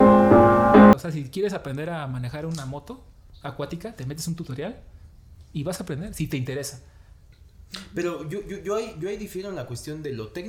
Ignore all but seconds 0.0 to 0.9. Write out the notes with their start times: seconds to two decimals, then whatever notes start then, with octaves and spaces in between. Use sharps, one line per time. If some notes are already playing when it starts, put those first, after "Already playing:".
Already playing: A#2 G#3 C4
0.31 A#2
0.74 G#3 C4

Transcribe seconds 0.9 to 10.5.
O sea, si quieres aprender a manejar una moto acuática, te metes un tutorial y vas a aprender si te interesa. Pero yo, yo, yo, ahí, yo ahí difiero en la cuestión de lo